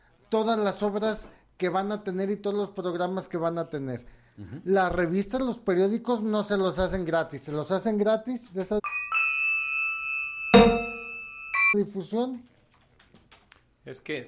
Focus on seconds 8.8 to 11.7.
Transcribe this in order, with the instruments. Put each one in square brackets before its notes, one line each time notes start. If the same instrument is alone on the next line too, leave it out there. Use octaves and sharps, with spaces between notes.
[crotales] D6 D#7
E6 E7
[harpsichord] A#3
[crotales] C#6 B6 D7